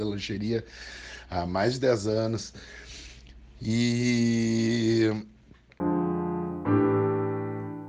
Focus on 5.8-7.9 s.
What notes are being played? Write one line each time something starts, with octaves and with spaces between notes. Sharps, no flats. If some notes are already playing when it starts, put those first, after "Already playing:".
Already playing: F2 D3 F3 G#3
A2 E3 A3 D4 G4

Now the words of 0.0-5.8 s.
lancheria há mais de 10 anos. E